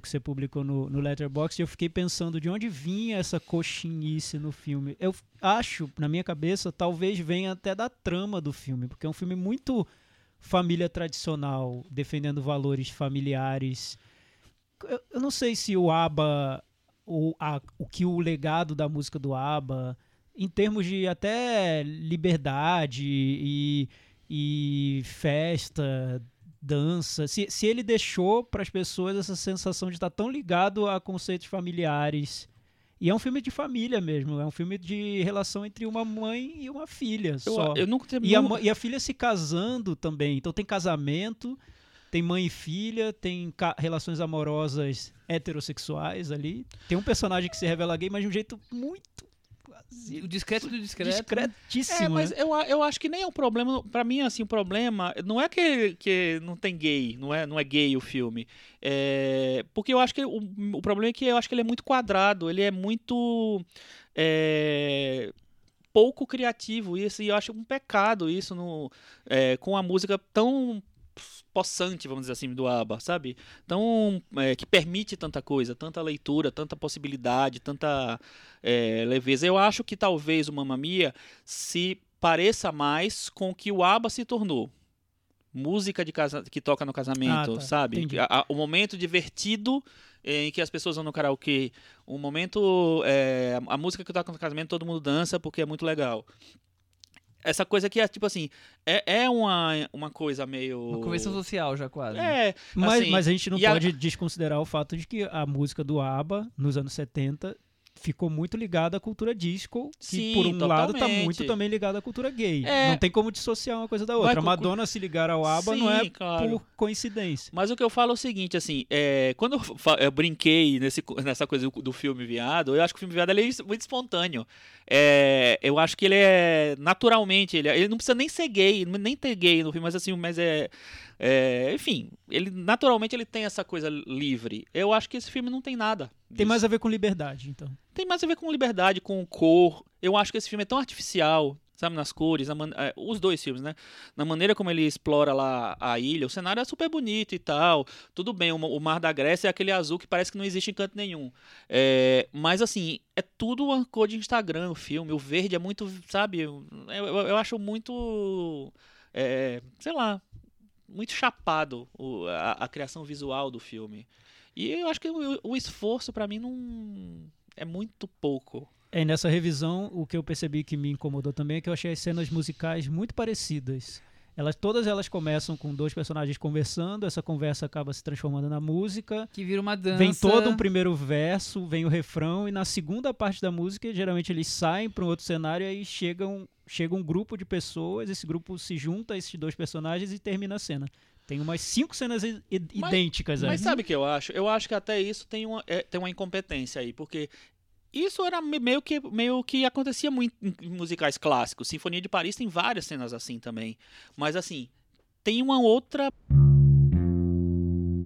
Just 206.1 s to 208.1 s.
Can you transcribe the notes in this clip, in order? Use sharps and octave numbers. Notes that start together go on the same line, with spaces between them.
C#2
F2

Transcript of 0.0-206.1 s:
que você publicou no, no Letterboxd e eu fiquei pensando de onde vinha essa coxinice no filme. Eu acho, na minha cabeça, talvez venha até da trama do filme, porque é um filme muito família tradicional, defendendo valores familiares. Eu, eu não sei se o ABBA, o, a, o que o legado da música do ABBA, em termos de até liberdade e e festa, dança, se, se ele deixou para as pessoas essa sensação de estar tão ligado a conceitos familiares. E é um filme de família mesmo, é um filme de relação entre uma mãe e uma filha Eu, só. eu nunca E a, e a filha se casando também, então tem casamento tem mãe e filha, tem relações amorosas heterossexuais ali. Tem um personagem que se revela gay, mas de um jeito muito O discreto do discreto. discretíssimo. É, mas né? eu, eu acho que nem é um problema. Pra mim, assim, o problema não é que, que não tem gay, não é, não é gay o filme. É, porque eu acho que o, o problema é que eu acho que ele é muito quadrado, ele é muito. é, pouco criativo. E assim, eu acho um pecado isso no, é, com a música tão possante, vamos dizer assim, do ABBA, sabe? Tão, é, que permite tanta coisa, tanta leitura, tanta possibilidade, tanta é, leveza. Eu acho que talvez o Mamma Mia se pareça mais com o que o ABBA se tornou. Música de casa, que toca no casamento, Ah, tá. sabe? A- o momento divertido eh, em que as pessoas vão no karaokê. O momento. é, a música que toca no casamento, todo mundo dança porque é muito legal. Essa coisa que é tipo assim. É, é uma, uma coisa meio. Uma convenção social já quase. É, Mas, assim, mas a gente não e a- pode desconsiderar o fato de que a música do ABBA, nos anos 70, ficou muito ligada à cultura disco, que Sim, por um lado tá totalmente. muito também ligada à cultura gay. É. Não tem como dissociar uma coisa da outra. Vai A com- Madonna se ligar ao ABBA não Sim, é claro. por coincidência. Mas o que eu falo é o seguinte, assim, é, quando eu, eu brinquei nesse, nessa coisa do, do filme Viado, eu acho que o filme Viado ele é muito espontâneo. É, eu acho que ele é naturalmente, ele, ele não precisa nem ser gay, nem ter gay no filme, mas assim, mas é, é, enfim, ele naturalmente ele tem essa coisa livre. Eu acho que esse filme não tem nada. Tem disso. mais a ver com liberdade, então. Tem mais a ver com liberdade, com cor. Eu acho que esse filme é tão artificial, sabe, nas cores, na man- é, os dois filmes, né? Na maneira como ele explora lá a ilha, o cenário é super bonito e tal. Tudo bem, o, o Mar da Grécia é aquele azul que parece que não existe em canto nenhum. É, mas assim, é tudo uma cor de Instagram o filme. O verde é muito, sabe? Eu, eu, eu acho muito. é, sei lá. Muito chapado o- a, a criação visual do filme. E eu acho que o, o esforço pra mim não. É muito pouco. É, nessa revisão, o que eu percebi que me incomodou também é que eu achei as cenas musicais muito parecidas. Elas, todas elas começam com dois personagens conversando, essa conversa acaba se transformando na música. Que vira uma dança. Vem todo um primeiro verso, vem o refrão, e na segunda parte da música, geralmente eles saem para um outro cenário e aí chegam, chega um grupo de pessoas, esse grupo se junta a esses dois personagens e termina a cena. Tem umas cinco cenas i- i- Mas- idênticas aí. Mas sabe o que eu acho? Eu acho que até isso tem uma, é, tem uma incompetência aí, porque isso era me- meio que, meio que acontecia muito em musicais clássicos. Sinfonia de Paris tem várias cenas assim também. Mas assim, tem uma outra